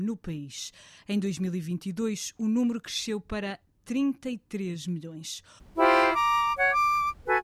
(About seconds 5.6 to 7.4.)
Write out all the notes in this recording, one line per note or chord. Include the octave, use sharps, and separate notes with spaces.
E4 F4 G4 C5
A#5 D6
C#5 F#5
D6
F#4 A4 B4 G#5